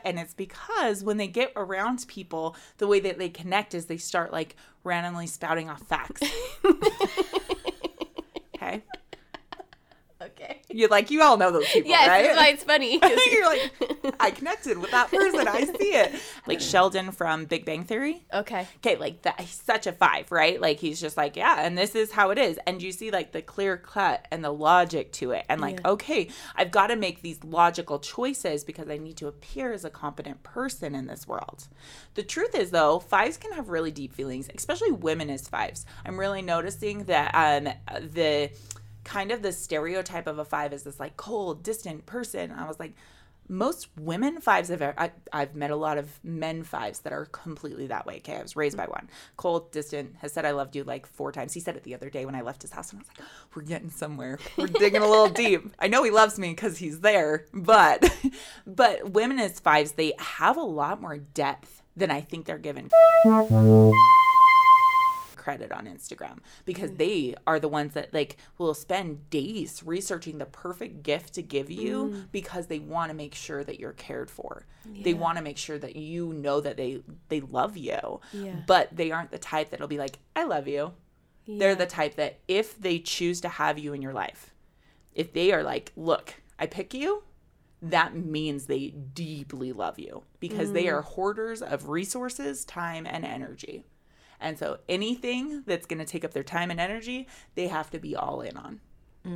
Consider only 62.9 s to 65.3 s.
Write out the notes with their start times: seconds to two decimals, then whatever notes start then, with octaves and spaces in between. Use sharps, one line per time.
62.92 E5
63.24 A3
63.50 A2
63.92 C6
64.40 C6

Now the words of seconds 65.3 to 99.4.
credit on Instagram because mm. they are the ones that like will spend days researching the perfect gift to give you mm. because they want to make sure that you're cared for. They want to make sure that you know that they they love you. Yeah. But they aren't the type that'll be like, "I love you." They're the type that if they choose to have you in your life, if they are like, "Look, I pick you," that means they deeply love you because they mm. are hoarders of resources, time, and energy. And so anything that's going to take up their time and energy, they have to be all in on.